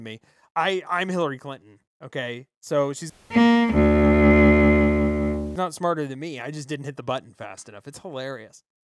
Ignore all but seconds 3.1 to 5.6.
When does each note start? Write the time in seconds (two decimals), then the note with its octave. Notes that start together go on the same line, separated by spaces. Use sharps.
3.32 A#3
3.74 D2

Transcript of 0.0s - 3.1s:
me. I I'm Hillary Clinton. Okay, so she's